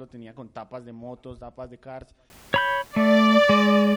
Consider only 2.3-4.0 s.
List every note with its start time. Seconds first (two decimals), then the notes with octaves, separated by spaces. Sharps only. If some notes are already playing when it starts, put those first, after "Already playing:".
2.54 C#5 B5 G6
2.96 A3 D5
3.49 G#3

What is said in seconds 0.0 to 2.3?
lo tenía con tapas de motos, tapas de cars,